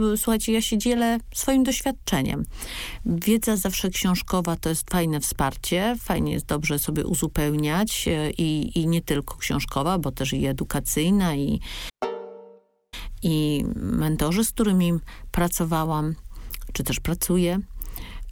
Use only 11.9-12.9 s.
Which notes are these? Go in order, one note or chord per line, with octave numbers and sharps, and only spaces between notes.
G3 A4 A#4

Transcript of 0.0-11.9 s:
słuchajcie, ja się dzielę swoim doświadczeniem. Wiedza zawsze książkowa to jest fajne wsparcie, fajnie jest dobrze sobie uzupełniać e, i, i nie tylko książkowa, bo też i edukacyjna i,